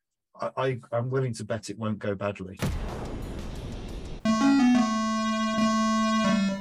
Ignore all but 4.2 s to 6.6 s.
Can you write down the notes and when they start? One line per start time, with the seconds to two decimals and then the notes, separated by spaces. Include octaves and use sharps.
4.25 A3
4.41 C#4
4.59 B3
4.75 A3
5.58 A3
6.24 G3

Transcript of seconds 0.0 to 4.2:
I, I am willing to bet it won't go badly.